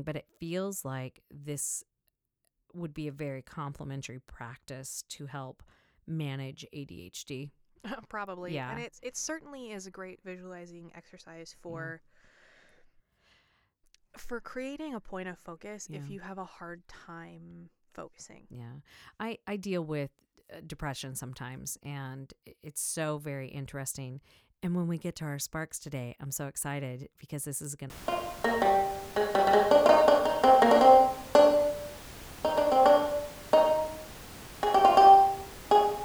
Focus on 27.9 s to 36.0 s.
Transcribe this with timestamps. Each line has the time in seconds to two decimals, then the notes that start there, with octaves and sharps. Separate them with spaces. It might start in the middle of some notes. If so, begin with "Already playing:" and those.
28.08 F4
28.44 A#3
28.62 G3
29.16 G#3
29.35 G3
29.47 G3
29.53 G#3
29.71 D4
29.86 F4
29.89 D#4
30.08 D4
30.25 D#4
30.44 C4
30.62 A#3
30.71 D4
30.81 C4
31.35 D4
32.45 D#4
32.57 D4
32.72 C4
32.86 D4
33.53 D#4
34.63 G#4
34.74 G4
34.85 F4
34.97 G4
35.71 G#4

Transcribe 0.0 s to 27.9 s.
But it feels like this would be a very complimentary practice to help manage ADHD. probably Yeah. and it's it certainly is a great visualizing exercise for for creating a point of focus if you have a hard time focusing Yeah. I, I deal with uh, depression sometimes, and it's so very interesting. And when we get to our sparks today, I'm so excited because this is going